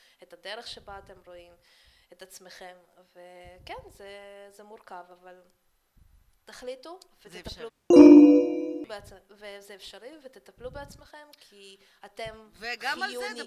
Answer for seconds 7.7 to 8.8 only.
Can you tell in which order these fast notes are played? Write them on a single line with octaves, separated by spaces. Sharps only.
F4 B4 D4 D#4